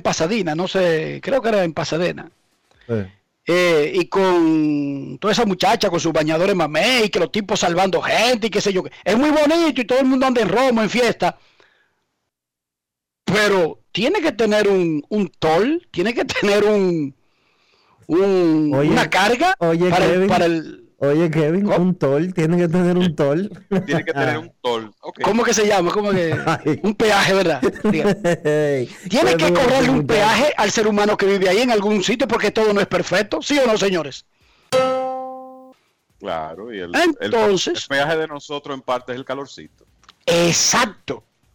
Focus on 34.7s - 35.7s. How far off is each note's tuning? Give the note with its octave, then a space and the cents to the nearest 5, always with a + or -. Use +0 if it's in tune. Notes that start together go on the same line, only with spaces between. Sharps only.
C4 -10